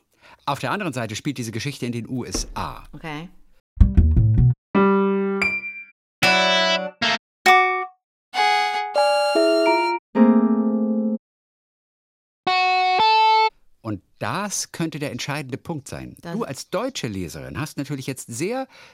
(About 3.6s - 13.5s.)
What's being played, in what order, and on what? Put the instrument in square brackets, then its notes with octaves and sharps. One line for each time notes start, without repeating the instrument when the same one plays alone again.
[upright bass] G3
D#2
A2
B2
[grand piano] G3
D7
[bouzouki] F#3 D4 [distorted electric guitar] E4
[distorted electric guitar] A3 A#3
[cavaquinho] F#4 D6
[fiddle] G#4 F#5
[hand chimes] D5 G#5 [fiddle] F6
[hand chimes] E4 G#4 E5
F4 A#5 D7
[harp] A3 A#3 C4 G#4 A#5 D6
[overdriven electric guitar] F#4
A4